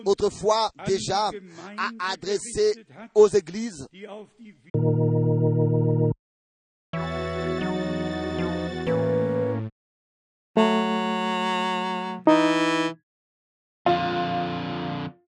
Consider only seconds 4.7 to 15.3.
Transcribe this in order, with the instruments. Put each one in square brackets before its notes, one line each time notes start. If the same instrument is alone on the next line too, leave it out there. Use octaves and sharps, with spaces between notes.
[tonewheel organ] A#2 D#3
[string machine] E2 F#4 A6 [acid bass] E3 [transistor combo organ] C#5 E5
[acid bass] F#3 [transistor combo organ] D#4
[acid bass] F3
[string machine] A2 [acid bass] E3 [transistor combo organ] A#3 C#4 [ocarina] B4
[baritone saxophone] F#3 [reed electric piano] A3
[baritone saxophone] E3 [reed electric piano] D#4
[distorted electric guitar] F2 D3 [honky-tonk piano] F4